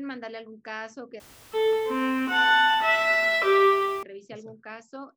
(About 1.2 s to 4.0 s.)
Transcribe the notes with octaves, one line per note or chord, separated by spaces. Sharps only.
A4
C4
F#5 A5
E5
G4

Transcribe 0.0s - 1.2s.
mandarle algún caso, que